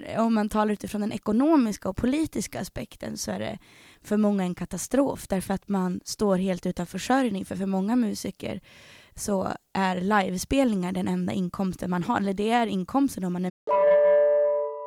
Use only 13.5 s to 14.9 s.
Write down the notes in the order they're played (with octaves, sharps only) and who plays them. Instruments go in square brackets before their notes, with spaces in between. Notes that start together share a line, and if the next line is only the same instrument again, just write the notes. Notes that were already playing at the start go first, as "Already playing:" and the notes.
[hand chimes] A4 D5 B5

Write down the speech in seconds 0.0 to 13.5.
om man talar utifrån den ekonomiska och politiska aspekten så är det för många en katastrof därför att man står helt utan försörjning. För för många musiker så är livespelningar den enda inkomsten man har, eller det är inkomsten om man är